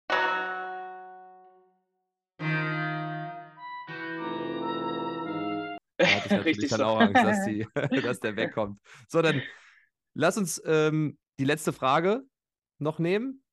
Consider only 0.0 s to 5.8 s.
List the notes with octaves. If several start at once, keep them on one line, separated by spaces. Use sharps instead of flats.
F#3 F#4
D#3 F3
B5
E3 F#4 G6
F1 A#5 D6
E6
G#2 F5